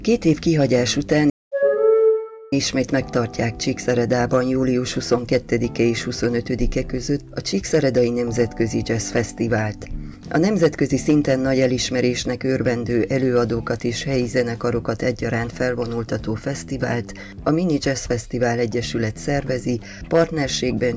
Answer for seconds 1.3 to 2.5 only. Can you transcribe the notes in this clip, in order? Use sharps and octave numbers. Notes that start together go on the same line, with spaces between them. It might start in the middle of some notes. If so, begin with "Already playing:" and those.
C#5
G#4
A4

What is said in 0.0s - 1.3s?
Két év kihagyás után